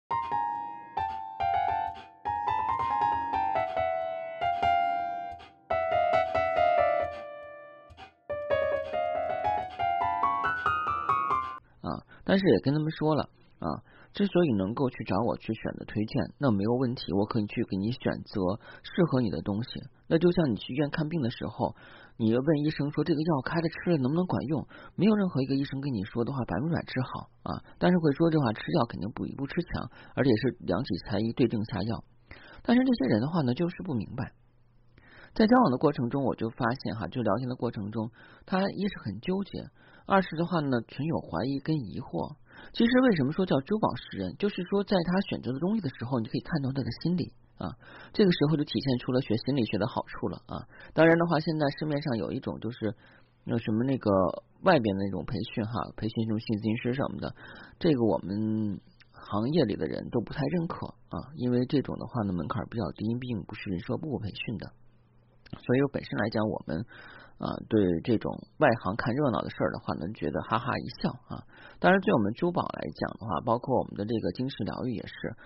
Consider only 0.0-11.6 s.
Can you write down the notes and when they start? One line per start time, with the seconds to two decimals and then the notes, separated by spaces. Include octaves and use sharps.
0.11 A#5 C6
0.32 G#5 A#5
0.97 G5 A5
1.40 F5 G5
1.54 F#5 G#5
1.68 G5 A5
2.25 G#5 A#5
2.47 A5 B5
2.59 B5
2.68 A#5 C6
2.79 A#5 C6
2.90 G#5 A#5
3.01 G#5 A#5
3.12 G#5 A#5
3.33 G5 A5
3.55 E5 F#5
3.77 E5 F#5
4.41 F5 G5
4.63 F5 G5
5.70 E5 F#5
5.92 D#5 F5
6.13 E5 F#5
6.35 E5 F#5
6.56 D#5 F5
6.78 D5 E5
7.00 D5
8.30 D5
8.50 C#5 D#5
8.62 D5
8.72 C#5 D#5
8.93 D#5 F5
9.15 E5 F#5
9.29 E5 F#5
9.44 F#5 G#5
9.58 F#5 G#5
9.79 F5 G5
10.01 A5 B5
10.23 B5 C#6
10.44 E6 F#6
10.66 D#6 F6
10.87 D6 E6
11.09 C#6 D#6
11.30 C6 D6